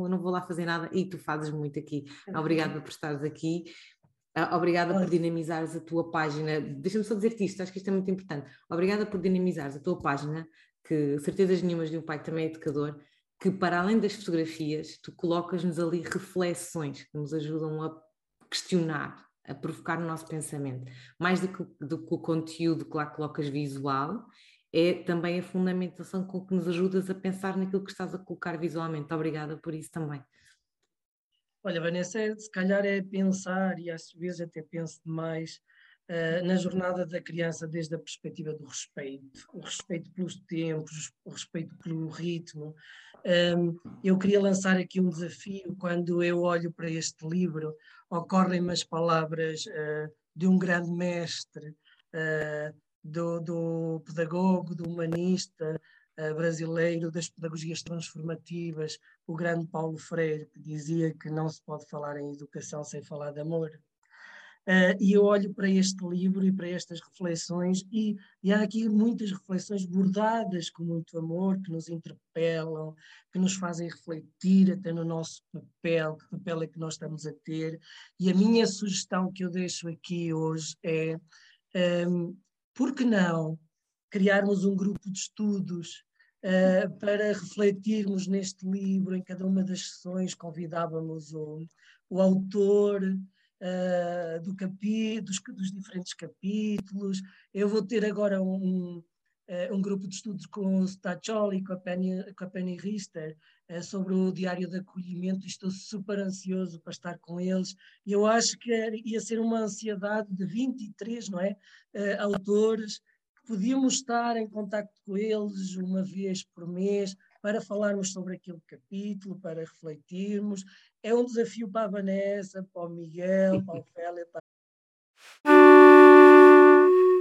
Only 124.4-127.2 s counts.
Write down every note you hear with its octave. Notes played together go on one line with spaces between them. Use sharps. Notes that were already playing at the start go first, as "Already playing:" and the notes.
D4 F#4